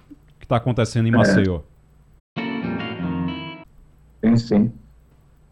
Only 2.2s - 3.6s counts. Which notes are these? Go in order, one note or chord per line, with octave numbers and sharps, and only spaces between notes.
A#3 C#4 E4 F#4 A4 A#4
F2 A#2 E3 G3
A2 E4 F#4 D#5 F5
F2 D#3
E4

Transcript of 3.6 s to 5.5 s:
Sim, sim.